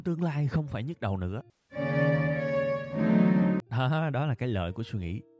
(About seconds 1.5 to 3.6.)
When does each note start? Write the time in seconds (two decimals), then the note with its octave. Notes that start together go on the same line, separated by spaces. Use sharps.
1.74 D#2 C#3 C#4 D5
2.35 C#5
2.91 E2 D3 F#3 A3 C4 D#4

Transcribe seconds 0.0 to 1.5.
tương lai không phải nhức đầu nữa.